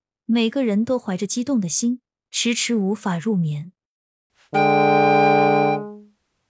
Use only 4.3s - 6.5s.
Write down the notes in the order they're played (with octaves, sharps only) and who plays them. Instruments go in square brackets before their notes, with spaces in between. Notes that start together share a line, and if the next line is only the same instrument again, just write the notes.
[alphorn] D3 [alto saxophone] G#3 [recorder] G5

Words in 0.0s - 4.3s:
每个人都怀着激动的心，迟迟无法入眠。